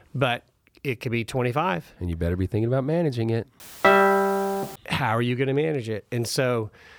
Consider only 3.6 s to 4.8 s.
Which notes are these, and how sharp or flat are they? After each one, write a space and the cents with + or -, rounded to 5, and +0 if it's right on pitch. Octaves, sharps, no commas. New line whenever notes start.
G3 +0 E5 -10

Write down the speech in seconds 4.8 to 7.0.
How are you going to manage it? And so